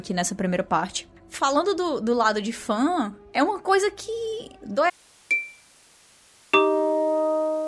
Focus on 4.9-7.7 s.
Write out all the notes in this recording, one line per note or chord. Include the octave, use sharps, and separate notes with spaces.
D7
D#4 G4 D6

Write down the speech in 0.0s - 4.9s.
aqui nessa primeira parte falando do, do lado de fã, é uma coisa que dói